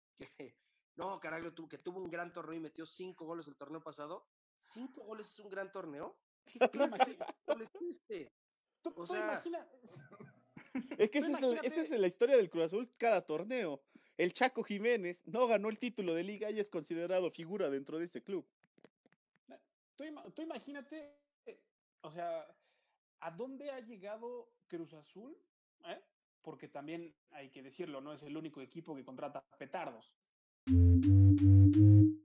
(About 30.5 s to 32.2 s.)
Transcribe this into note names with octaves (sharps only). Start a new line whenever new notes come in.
F2
G2
G2
G#2